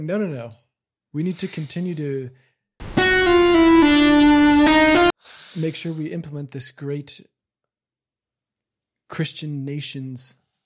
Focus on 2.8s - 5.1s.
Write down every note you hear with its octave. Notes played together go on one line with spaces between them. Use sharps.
F#4
F4
E4
D4
D#4
F4